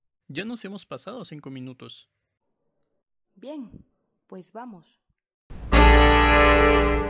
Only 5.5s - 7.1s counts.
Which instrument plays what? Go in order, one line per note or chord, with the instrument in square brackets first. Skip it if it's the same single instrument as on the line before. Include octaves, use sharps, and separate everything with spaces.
[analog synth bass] A#1 [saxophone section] G2 D3 [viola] D4 G#4